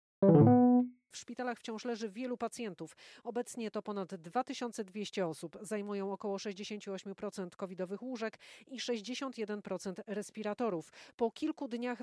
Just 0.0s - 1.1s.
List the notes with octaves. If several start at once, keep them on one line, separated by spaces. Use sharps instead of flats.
G3
E3
D3
A2
B3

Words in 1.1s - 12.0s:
w szpitalach wciąż leży wielu pacjentów. Obecnie to ponad 2200 osób, zajmują około 68% covidowych łóżek i 61% respiratorów. Po kilku dniach